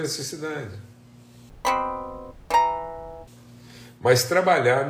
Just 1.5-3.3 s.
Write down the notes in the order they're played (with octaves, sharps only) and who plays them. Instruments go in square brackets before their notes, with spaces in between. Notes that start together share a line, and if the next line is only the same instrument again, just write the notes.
[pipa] B2 C4 B5
E3 A#5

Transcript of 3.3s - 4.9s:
mas trabalhar